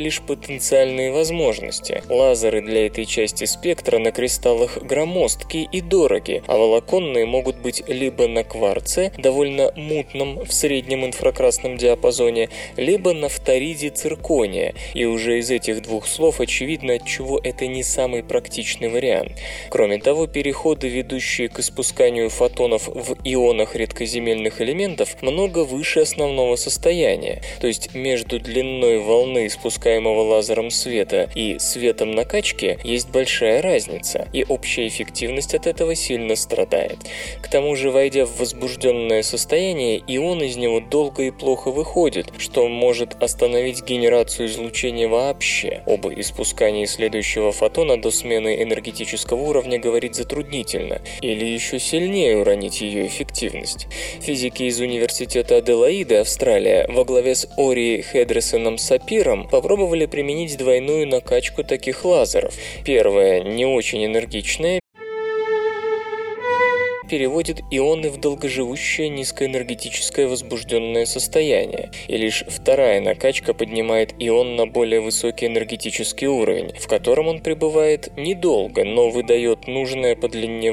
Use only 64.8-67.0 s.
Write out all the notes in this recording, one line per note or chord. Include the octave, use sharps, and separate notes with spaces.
A4
B4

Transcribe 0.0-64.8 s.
лишь потенциальные возможности. Лазеры для этой части спектра на кристаллах громоздкие и дороги, а волоконные могут быть либо на кварце, довольно мутном в среднем инфракрасном диапазоне, либо на фториде циркония, и уже из этих двух слов очевидно, отчего это не самый практичный вариант. Кроме того, переходы, ведущие к испусканию фотонов в ионах редкоземельных элементов, много выше основного состояния, то есть между длиной волны испускаемого лазером света и светом накачки есть большая разница, и общая эффективность от этого сильно страдает. К тому же, войдя в возбужденное состояние, ион из него долго и плохо выходит, что может остановить генерацию излучения вообще. Об испускании следующего фотона до смены энергетического уровня говорить затруднительно, или еще сильнее уронить ее эффективность. Физики из Университета Аделаиды, Австралия, во главе с Ори Хедресоном Сапиром попробовали применить двойную накачку таких лазеров. Первая, не очень энергичная,